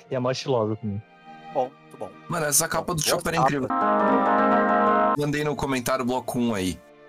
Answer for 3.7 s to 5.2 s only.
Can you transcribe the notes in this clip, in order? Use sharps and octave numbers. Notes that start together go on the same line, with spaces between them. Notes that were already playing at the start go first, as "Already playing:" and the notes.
Already playing: A#3 C4 D#4
G#3
G3
A#3 C4
G#3
C4
A#3
G#3
G#3